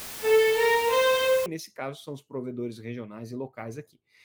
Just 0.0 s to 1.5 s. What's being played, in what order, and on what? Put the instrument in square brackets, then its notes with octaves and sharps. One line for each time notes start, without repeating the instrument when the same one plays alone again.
[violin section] A4
A#4
C5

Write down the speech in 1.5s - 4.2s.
nesse caso, são os provedores regionais e locais aqui.